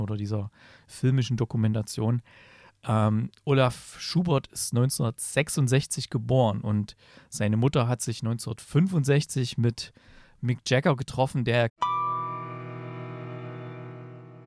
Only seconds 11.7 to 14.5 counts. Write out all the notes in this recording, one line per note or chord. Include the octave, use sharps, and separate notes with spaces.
B2 D#3 E3 B5 D6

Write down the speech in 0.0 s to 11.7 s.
oder dieser filmischen Dokumentation, ähm, Olaf Schubert ist 1966 geboren und seine Mutter hat sich 1965 mit Mick Jagger getroffen, der